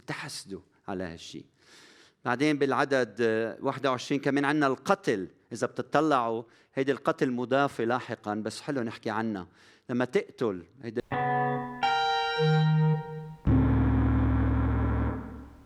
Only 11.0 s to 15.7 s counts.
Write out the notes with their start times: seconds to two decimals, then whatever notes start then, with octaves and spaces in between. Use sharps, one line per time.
11.12 C#3 B3
11.83 A#4 G5
12.38 D#3
13.47 C#2 A2 C4